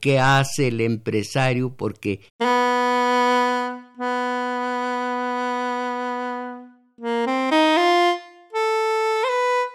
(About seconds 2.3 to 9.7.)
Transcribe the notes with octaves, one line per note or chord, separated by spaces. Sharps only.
A#3
B3
B3
A#3
C4
D#4
F4
A4
C5
B4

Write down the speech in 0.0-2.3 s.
que hace el empresario porque